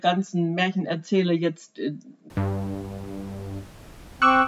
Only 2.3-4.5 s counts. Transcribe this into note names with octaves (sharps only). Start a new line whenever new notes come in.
G2
C4 C#6 D6 E6 F#6